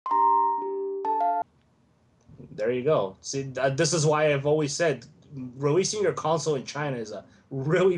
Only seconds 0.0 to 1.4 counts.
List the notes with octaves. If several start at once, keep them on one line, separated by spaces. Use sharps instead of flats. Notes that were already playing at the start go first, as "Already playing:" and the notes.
C6
D4 G4 A#5
D4 G4
D4 A4 A5
F5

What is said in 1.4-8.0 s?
There you go. See, this is why I've always said releasing your console in China is a really